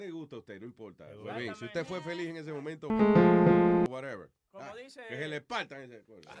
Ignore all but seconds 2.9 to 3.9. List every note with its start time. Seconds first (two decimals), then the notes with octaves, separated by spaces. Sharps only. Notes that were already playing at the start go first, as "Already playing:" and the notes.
Already playing: A3
2.99 G#3
3.15 F3
3.46 F3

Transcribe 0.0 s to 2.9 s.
dé gusto a usted, no importa. Si usted fue feliz en ese momento,